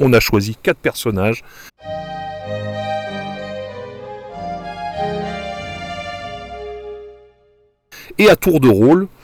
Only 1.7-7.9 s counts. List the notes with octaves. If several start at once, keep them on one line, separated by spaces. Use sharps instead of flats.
G1 F2 D3 D#5 G5
G#1 G#2 D#3 C5 D#5
D#5 G5
G1 G2 D3 G3 D#5 G5
C5 D#5
B1 B2 G#3 B4 D5
G#4 C5
G1 F2 D#3 G3 D5 F5
F5 G#5
D2 D3 F3 G#3 D#5 G5
D5 F5
G1 F2 D#3
B1 B2 G#3
G#4